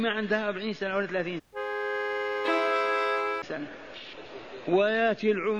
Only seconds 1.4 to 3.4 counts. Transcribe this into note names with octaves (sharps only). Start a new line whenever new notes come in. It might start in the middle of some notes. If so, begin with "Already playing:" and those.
G#4 C5
E4